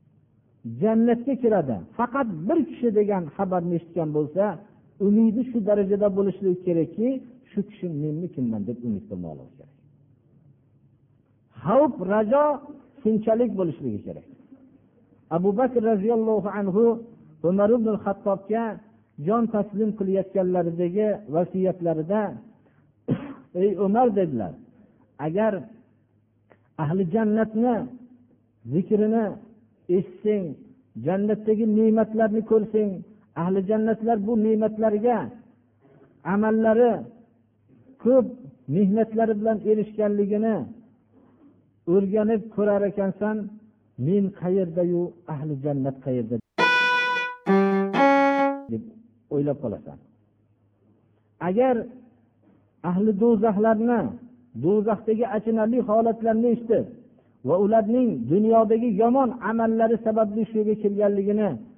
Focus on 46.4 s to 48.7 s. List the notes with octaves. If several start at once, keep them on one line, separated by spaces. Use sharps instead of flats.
B4
G3
C#4